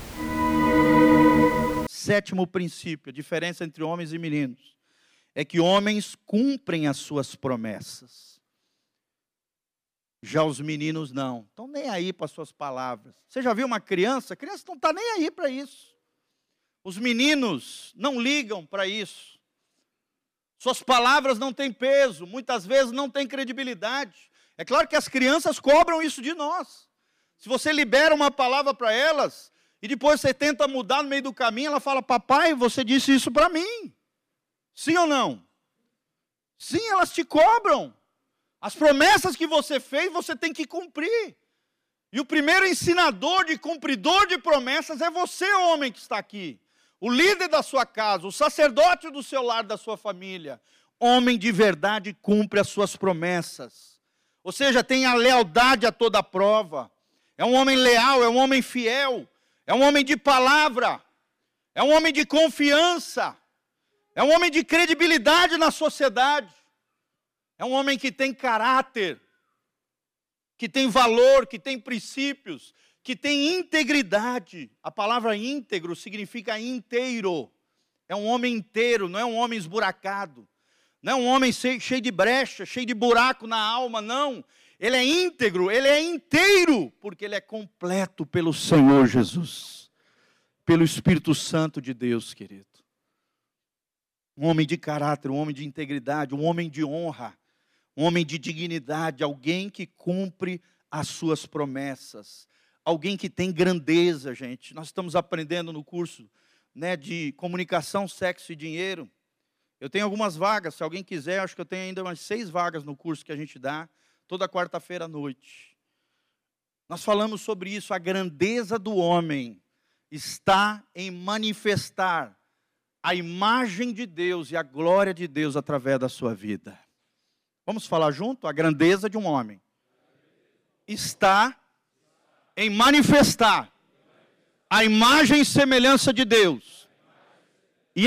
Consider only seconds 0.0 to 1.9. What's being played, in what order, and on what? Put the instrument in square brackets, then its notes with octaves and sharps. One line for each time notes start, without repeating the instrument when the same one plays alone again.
[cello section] D#2 D#4 B4